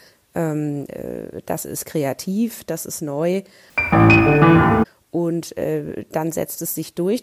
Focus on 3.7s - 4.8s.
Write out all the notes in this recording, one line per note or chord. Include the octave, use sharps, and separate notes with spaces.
D7
A1
D#7
D3
E3
D#2
A3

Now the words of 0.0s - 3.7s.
ähm, äh, das ist kreativ, das ist neu